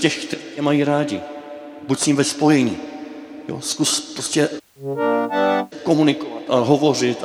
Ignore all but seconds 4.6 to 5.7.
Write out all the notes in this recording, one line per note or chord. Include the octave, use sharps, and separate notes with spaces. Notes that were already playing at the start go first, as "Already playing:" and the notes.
C#3
A#2 D4 A#4
G3 B3 D4 E5 F#5 A5